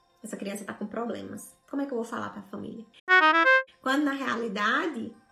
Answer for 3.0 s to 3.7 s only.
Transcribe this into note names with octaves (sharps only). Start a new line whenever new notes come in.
F#4
D#4
E4
C5